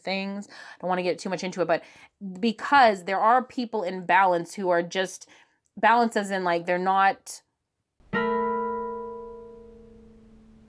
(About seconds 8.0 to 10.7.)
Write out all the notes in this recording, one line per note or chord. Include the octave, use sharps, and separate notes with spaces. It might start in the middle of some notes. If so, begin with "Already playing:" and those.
A3 A#4 B5